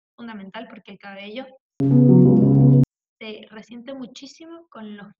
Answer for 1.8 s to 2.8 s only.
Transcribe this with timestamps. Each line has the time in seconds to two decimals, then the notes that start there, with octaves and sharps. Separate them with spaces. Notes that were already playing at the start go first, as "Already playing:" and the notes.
Already playing: C#3
1.91 B3
2.09 F#3
2.25 C#2
2.42 C#3
2.58 B3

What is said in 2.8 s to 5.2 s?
se resiente muchísimo con